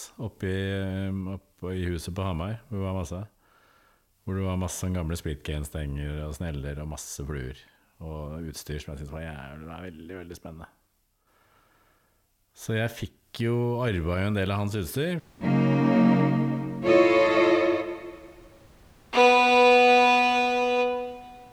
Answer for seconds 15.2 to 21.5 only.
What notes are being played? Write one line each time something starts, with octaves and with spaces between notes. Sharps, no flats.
C#3 F#3 A#3 D#4
E4 F4 A4 C#5 D#5
B3 B4